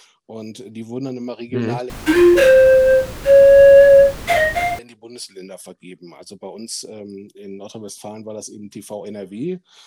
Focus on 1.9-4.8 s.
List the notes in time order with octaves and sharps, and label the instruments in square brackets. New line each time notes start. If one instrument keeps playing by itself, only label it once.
[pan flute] D#4
F4
C#5
C5
C#5
F5
D#5
F5